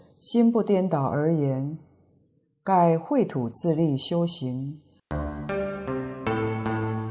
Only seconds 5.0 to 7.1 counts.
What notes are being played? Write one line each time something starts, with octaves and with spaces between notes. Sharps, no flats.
D2
G3
C3
A2 A4
A2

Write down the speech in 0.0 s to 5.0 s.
心不颠倒而言，盖秽土自力修行，